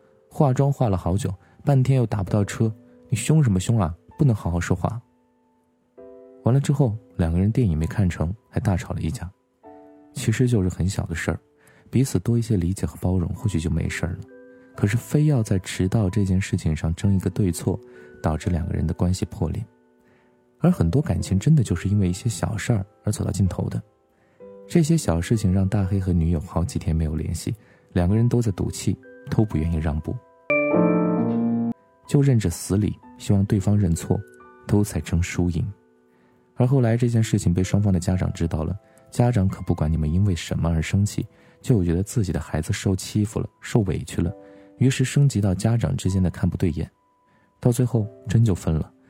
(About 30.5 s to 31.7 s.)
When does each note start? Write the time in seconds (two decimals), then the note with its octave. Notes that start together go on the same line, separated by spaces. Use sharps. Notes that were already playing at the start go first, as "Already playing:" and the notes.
Already playing: D3 D5
30.71 F3 A3 D#4 A4
31.17 A#2